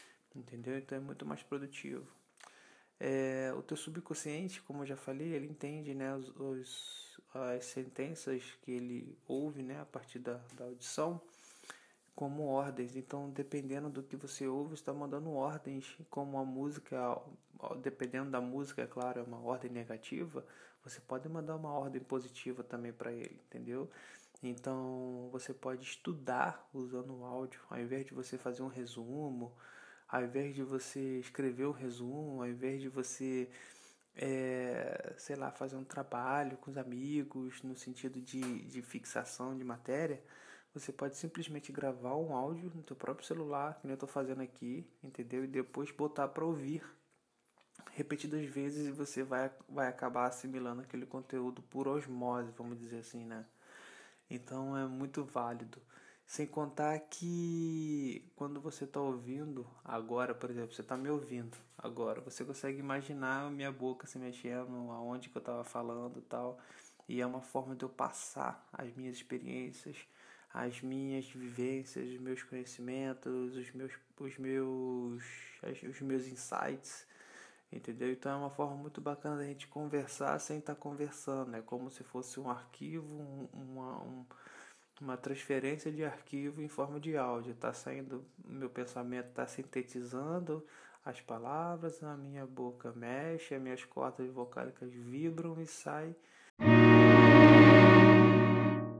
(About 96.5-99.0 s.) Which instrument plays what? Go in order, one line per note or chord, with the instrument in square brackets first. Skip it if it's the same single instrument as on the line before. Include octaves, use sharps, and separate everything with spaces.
[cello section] A#2 G3 D4 D#4 F#4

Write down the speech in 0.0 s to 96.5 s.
entendeu? Então é muito mais produtivo. É, o teu subconsciente, como eu já falei, ele entende né, os, os, as sentenças que ele ouve né, a partir da, da audição como ordens. Então, dependendo do que você ouve, está mandando ordens, como a música, dependendo da música, é claro, é uma ordem negativa, você pode mandar uma ordem positiva também para ele, entendeu? Então, você pode estudar usando o áudio, ao invés de você fazer um resumo, ao invés de você escrever o um resumo, ao invés de você é, sei lá, fazer um trabalho com os amigos no sentido de, de fixação de matéria, você pode simplesmente gravar um áudio no teu próprio celular, que eu estou fazendo aqui, entendeu? E depois botar para ouvir repetidas vezes e você vai, vai acabar assimilando aquele conteúdo por osmose, vamos dizer assim, né? Então é muito válido. Sem contar que quando você está ouvindo agora, por exemplo, você está me ouvindo agora, você consegue imaginar a minha boca se mexendo, aonde que eu estava falando e tal. E é uma forma de eu passar as minhas experiências as minhas vivências, os meus conhecimentos, os meus, os meus, os meus insights, entendeu? Então é uma forma muito bacana da gente conversar sem estar tá conversando, é como se fosse um arquivo, um, uma, um, uma transferência de arquivo em forma de áudio. Está saindo, meu pensamento está sintetizando as palavras, a minha boca mexe, as minhas cordas vocálicas vibram e sai